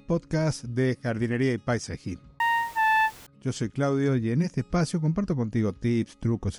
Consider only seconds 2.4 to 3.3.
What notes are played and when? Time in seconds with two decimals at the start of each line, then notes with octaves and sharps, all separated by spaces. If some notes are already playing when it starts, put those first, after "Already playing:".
Already playing: A#5
2.76 A5